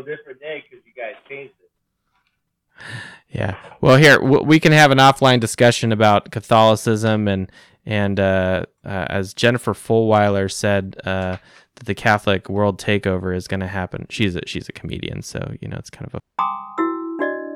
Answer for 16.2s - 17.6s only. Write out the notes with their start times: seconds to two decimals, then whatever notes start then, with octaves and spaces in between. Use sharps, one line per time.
16.39 G5 G#5 A#5 C6 D6 D#6
16.78 E4 F#4 E6
17.19 D4 F#4 D5 D#5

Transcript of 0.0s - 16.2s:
different day because you guys changed it. Yeah. Well, here w- we can have an offline discussion about Catholicism and and uh, uh, as Jennifer Fulwiler said, uh, that the Catholic world takeover is going to happen. She's a, she's a comedian, so you know it's kind of a